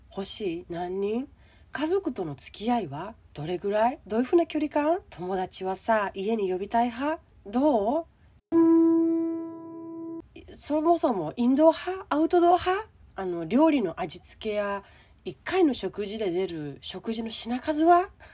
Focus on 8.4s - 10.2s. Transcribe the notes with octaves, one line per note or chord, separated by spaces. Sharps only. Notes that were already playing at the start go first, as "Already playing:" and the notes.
E4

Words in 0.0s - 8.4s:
欲しい？何人？家族との付き合いは？どれぐらい？どういうふうな距離感？友達はさ家に呼びたい派？どう？